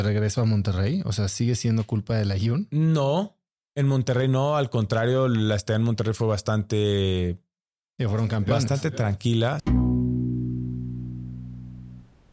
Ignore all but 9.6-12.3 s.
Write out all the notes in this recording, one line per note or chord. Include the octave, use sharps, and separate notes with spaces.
B1 D#4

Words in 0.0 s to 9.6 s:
regreso a Monterrey? O sea, ¿sigue siendo culpa de la Hyun? No, en Monterrey no, al contrario, la estadía en Monterrey fue bastante... Y fueron campeones. Bastante tranquila.